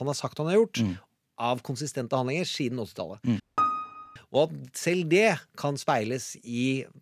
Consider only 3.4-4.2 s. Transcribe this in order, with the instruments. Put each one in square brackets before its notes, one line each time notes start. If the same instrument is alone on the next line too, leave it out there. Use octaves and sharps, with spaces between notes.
[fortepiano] D#6